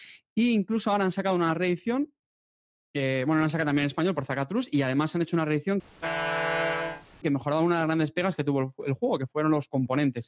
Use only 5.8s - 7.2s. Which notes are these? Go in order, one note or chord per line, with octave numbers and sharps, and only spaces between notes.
D3 E3